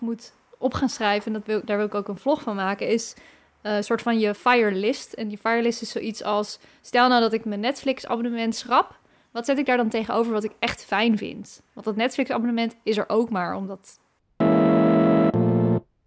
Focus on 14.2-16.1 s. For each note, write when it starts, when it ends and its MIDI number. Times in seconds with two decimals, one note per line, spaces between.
14.40 15.30 52
14.40 15.30 56
14.40 15.30 58
14.40 15.30 61
14.40 15.30 64
14.40 15.30 76
15.34 15.78 46
15.34 15.78 53
15.34 15.78 57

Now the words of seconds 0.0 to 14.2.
moet op gaan schrijven, en dat wil, daar wil ik ook een vlog van maken, is eh, een soort van je fire list. En die fire list is zoiets als, stel nou dat ik mijn Netflix abonnement schrap, wat zet ik daar dan tegenover wat ik echt fijn vind? Want dat Netflix abonnement is er ook maar omdat,